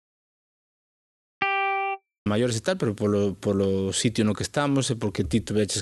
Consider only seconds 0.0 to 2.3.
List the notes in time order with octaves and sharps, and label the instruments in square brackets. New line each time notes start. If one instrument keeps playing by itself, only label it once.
[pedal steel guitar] G4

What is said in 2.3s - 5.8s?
maiores e tal, pero polo, polo sitio no que estamos e porque ti tuveches